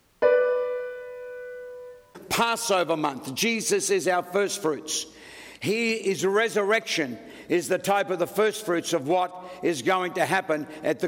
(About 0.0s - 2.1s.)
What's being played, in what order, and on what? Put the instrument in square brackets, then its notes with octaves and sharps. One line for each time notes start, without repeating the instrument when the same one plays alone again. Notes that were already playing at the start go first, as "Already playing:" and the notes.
[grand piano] B4 D5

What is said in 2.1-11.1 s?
Passover month. Jesus is our first fruits. He is resurrection is the type of the first fruits of what is going to happen at the